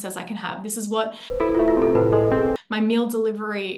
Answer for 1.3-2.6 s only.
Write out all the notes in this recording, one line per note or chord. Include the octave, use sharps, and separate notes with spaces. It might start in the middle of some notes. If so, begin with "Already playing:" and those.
Already playing: B4 C5
E4 A4
F4
A3
F4
C3 A4
A2 B4
G#3 A4
C4 G#4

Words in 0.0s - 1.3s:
says I can have. This is what